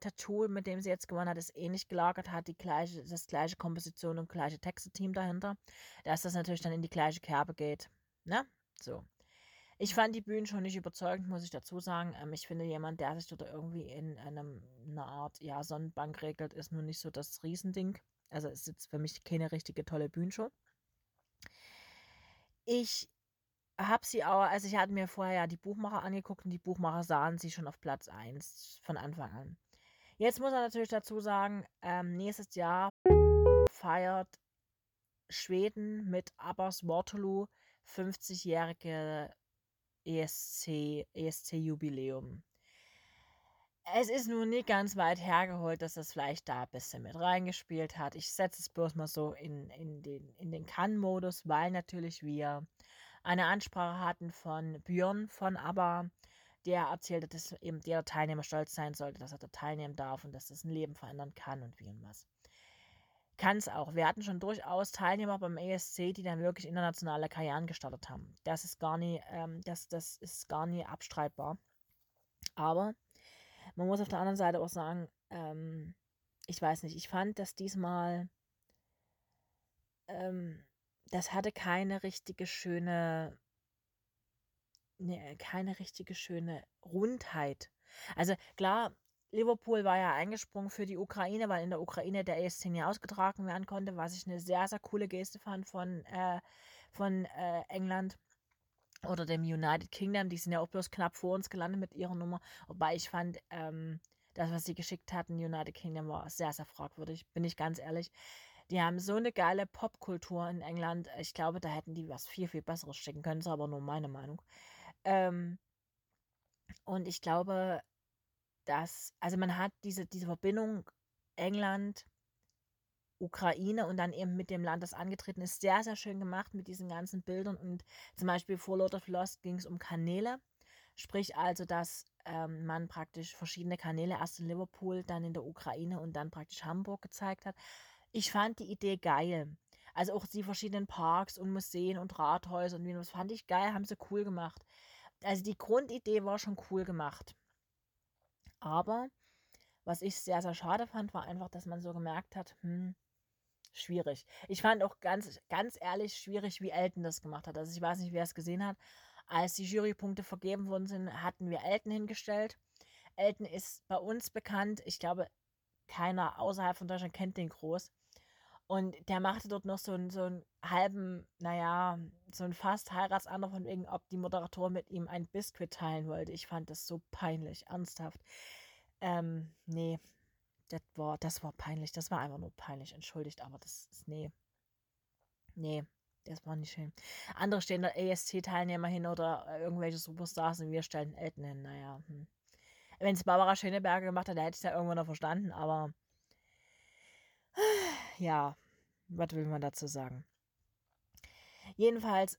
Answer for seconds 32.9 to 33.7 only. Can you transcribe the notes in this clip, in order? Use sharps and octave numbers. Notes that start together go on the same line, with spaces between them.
F#4
D#2 G#4
B4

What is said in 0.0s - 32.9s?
Tattoo, mit dem sie jetzt gewonnen hat, ist ähnlich gelagert, hat die gleiche, das gleiche Komposition und gleiche Texte-Team dahinter, dass das natürlich dann in die gleiche Kerbe geht. Ne? So. Ich fand die Bühnen schon nicht überzeugend, muss ich dazu sagen. Ähm, ich finde, jemand, der sich dort irgendwie in einem, einer Art ja, Sonnenbank regelt, ist nur nicht so das Riesending. Also ist jetzt für mich keine richtige tolle Bühnenshow. Ich habe sie auch, also ich hatte mir vorher ja die Buchmacher angeguckt und die Buchmacher sahen sie schon auf Platz 1 von Anfang an. Jetzt muss man natürlich dazu sagen, ähm, nächstes Jahr